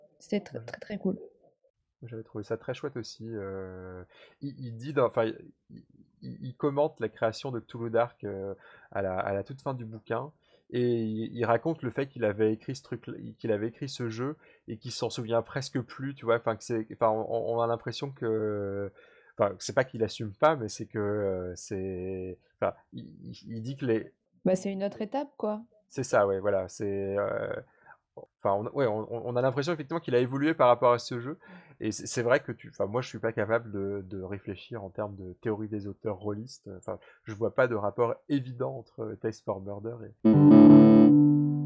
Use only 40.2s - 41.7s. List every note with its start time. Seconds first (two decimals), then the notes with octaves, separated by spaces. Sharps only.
40.25 A2
40.33 G2 D3
40.50 A2 B3
40.68 A2 D3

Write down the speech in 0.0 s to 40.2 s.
C'était très, très, très cool. J'avais trouvé ça très chouette aussi. Euh, il, dit, enfin, il, commente la création de Cthulhu Dark euh, à, la, toute fin du bouquin, et il, raconte le fait qu'il avait écrit ce truc, qu'il avait écrit ce jeu et qu'il s'en souvient presque plus, tu vois. Enfin, on a l'impression que Enfin, c'est pas qu'il assume pas, mais c'est que euh, c'est. Enfin, il, dit que les. Bah, c'est une autre étape, quoi. C'est ça, ouais, voilà. C'est. Euh, enfin, on, ouais, on, a l'impression effectivement qu'il a évolué par rapport à ce jeu. Et c'est vrai que tu. Enfin, moi, je suis pas capable de, de, réfléchir en termes de théorie des auteurs rôlistes. Enfin, je vois pas de rapport évident entre Taste for Murder